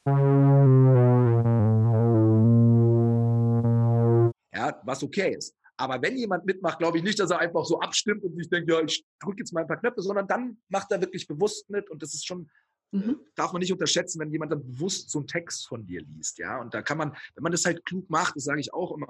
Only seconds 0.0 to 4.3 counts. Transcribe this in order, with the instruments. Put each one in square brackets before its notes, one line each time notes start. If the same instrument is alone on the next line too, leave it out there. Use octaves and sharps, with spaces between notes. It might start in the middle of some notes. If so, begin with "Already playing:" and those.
[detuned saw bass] C#3
C3
B2
A#2
A#2
G#2
A2
A#2
A2
A#2
A2
A#2
A#2